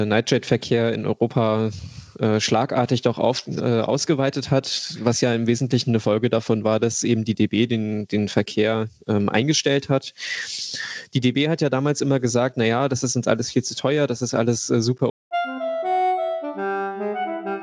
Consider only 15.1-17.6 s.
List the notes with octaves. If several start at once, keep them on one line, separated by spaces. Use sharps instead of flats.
F5
C4
E5
F#4
E5
D4
G3
G#3
F#5
E4
G3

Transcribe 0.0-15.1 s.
Nightjet-Verkehr in Europa äh, schlagartig doch auf, äh, ausgeweitet hat, was ja im Wesentlichen eine Folge davon war, dass eben die DB den, den Verkehr ähm, eingestellt hat. Die DB hat ja damals immer gesagt, naja, das ist uns alles viel zu teuer, das ist alles äh, super